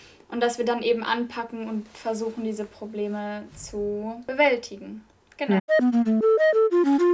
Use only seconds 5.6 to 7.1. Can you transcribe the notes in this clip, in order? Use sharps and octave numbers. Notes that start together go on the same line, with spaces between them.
D#5
B3
A#3
A3
A4
D#5
A4
F4
C#4
F4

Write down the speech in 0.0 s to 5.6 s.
und dass wir dann eben anpacken und versuchen, diese Probleme zu bewältigen. Genau.